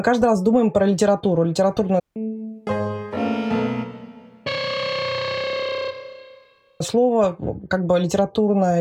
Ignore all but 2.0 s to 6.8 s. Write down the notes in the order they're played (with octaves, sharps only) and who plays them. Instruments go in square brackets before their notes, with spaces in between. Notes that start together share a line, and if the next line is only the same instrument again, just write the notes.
[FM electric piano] A3
[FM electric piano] G#2 G#3 [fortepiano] G#4 C5 D#5
[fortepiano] G#1 F4 [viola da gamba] A3 A#3 [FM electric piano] C#4 B4
[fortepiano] B1 [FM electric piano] A4 B4
[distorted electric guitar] C5 C#5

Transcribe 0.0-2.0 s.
каждый раз думаем про литературу. Литературное